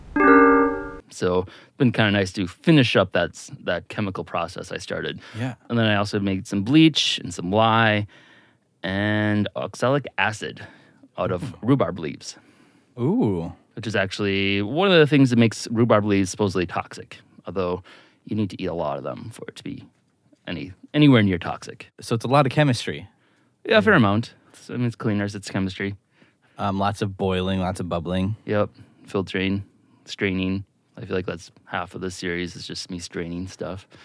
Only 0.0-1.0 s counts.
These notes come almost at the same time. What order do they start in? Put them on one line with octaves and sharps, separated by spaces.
D4 G4 C#4 A#4